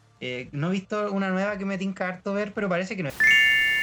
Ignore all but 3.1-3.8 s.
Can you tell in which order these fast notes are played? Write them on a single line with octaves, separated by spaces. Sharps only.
A6 C7 C#7 F7